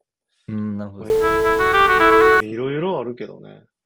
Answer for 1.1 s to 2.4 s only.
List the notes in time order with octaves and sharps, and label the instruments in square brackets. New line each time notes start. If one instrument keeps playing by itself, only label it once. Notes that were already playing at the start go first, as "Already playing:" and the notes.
Already playing: [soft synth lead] A4
[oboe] E4
E4
F#4
G4
F#4
E4
E4
F#4